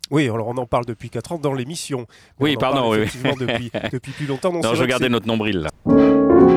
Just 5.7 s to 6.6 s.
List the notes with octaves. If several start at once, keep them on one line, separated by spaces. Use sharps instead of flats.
D#2 D#3 A3 C#4
F4
C#3 F3 C4 F#4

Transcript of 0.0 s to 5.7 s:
Oui, alors on en parle depuis 4 ans dans l'émission. Oui, pardon, oui, depuis, depuis, plus longtemps. Non, je regardais notre nombril là.